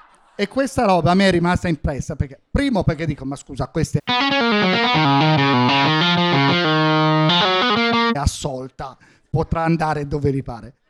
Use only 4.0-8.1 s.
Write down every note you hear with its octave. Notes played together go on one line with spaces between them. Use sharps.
B3
C#4
C#4
A#3
G#3
F#3
A#3
B3
D#3
C#3
D#3
C#3
B2
C#3
D#3
F3
F3
C#3
F3
D#3
F3
G#3
F#3
B3
G#3
A#3
A#3